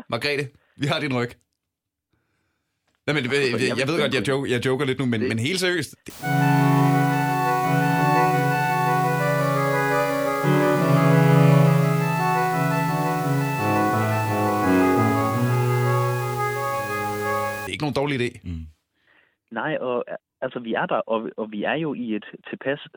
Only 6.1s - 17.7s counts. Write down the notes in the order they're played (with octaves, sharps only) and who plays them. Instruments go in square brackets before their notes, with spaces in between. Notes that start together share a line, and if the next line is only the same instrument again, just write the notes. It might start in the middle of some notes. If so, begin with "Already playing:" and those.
[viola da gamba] C#3 E3 [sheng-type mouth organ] F#5
[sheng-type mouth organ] A5
F#4
B4
F#5
A5
F#4
B4
[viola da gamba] C#3 E3 [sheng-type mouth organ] F#5
[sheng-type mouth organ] A5
[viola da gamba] D3 [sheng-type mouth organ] F#4
[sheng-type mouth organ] B4
[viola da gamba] C#3 [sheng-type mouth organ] F#5
[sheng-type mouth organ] A5
[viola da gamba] C#3 E3 [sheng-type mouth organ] F#4
[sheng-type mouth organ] B4
B4
D5
C#4
G#4
B4
D5
C#4
G#4
[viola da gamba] D3 F#3 [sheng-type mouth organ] B4
[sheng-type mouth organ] D5
[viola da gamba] C#3 E3 [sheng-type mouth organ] C#4
[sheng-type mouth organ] G#4
B4
D5
C#4
G#4
E5
A5
F#4
B4
[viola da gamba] C#3 E3 [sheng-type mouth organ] E5
[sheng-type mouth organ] A5
[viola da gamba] D3 [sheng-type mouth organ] F#4
[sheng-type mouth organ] B4
[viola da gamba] C#3 [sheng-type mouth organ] E5
[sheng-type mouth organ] A5
[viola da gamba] G#2 [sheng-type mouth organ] F#4
[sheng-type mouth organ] B4
[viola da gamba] A2 [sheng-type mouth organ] E5
[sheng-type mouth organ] A5
[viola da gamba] G#2 [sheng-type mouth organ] F#4
[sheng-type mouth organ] B4
[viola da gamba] F#2 [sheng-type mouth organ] G#5
[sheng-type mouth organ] G#4
[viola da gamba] A2 [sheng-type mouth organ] G#4
[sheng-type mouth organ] C#5
[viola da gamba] B2 [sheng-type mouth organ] G#5
[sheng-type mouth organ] G#4
G#4
C#5
G#5
G#4
G#4
C#5
[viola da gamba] G#2 [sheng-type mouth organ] G#5
[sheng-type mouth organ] G#4
G#4
C#5
G#5